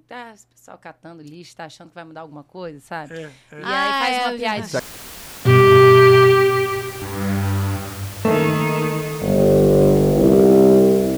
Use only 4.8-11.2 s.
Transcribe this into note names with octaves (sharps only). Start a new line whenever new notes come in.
G2 B2 G4
G2
D#3 A3 A#3
G1
C2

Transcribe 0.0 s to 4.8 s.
Ah, esse pessoal catando lixo, tá achando que vai mudar alguma coisa, sabe? É, é. E ah, aí faz uma é, piadinha.